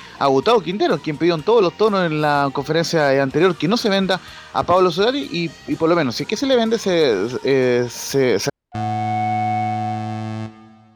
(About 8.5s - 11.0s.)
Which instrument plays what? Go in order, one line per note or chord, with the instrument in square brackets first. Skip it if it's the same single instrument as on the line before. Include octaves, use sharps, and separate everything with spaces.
[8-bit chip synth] A2 [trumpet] F#5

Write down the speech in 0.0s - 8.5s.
a Gustavo Quintero, quien pidió en todos los tonos en la conferencia anterior que no se venda a Pablo Solari y, por lo menos si es que se le vende se, se,